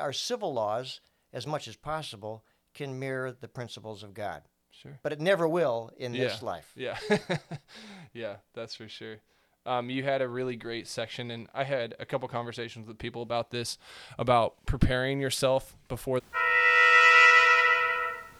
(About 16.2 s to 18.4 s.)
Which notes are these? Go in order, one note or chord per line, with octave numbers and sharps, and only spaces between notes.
A#4 B4 E5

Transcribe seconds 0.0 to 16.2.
our civil laws, as much as possible, can mirror the principles of God. sure But it never will in yeah. this life. Yeah. yeah, that's for sure. Um, you had a really great section, and I had a couple conversations with people about this, about preparing yourself before